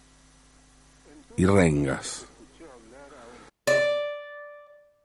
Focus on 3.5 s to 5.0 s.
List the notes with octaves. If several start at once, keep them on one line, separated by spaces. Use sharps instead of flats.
D5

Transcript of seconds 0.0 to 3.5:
y rengas.